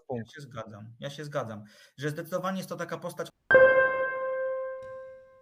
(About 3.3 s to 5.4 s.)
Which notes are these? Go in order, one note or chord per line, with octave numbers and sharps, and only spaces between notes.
C5 G6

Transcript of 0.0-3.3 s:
w punkt. Ja się zgadzam, ja się zgadzam, że zdecydowanie jest to taka postać,